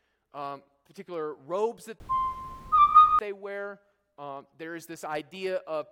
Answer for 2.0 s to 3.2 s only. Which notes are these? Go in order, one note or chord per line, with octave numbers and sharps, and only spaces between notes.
C6
D#6
D6
D#6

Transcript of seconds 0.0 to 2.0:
um, particular robes that